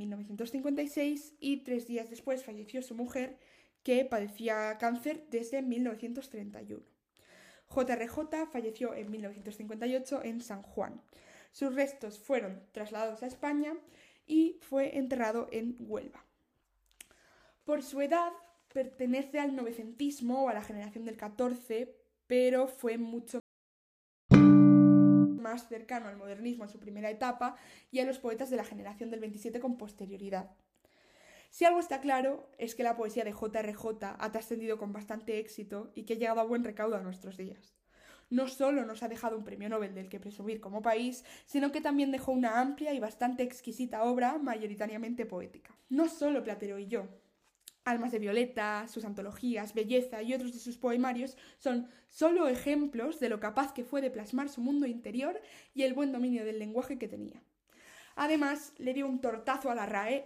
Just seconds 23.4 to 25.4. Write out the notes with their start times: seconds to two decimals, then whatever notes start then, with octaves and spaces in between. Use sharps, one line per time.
24.31 C#3 G3 G#3 D4